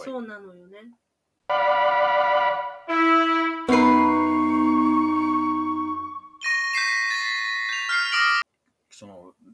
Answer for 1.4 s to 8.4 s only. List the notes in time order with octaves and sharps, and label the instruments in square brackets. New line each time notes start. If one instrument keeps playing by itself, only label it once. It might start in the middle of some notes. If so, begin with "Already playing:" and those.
[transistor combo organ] D5 F5 F#5 B5
[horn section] E4
[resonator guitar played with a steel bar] F#2 B4 [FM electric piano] B3 C7 [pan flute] D#4 [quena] C#6
[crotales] C#6 A#6 D#7 G7
G6 B6 C7 E7
A6 B6
G6 F7
F6 G6 C7
D6 D#6 A#6 D7 F#7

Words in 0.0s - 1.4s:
そうなのよね。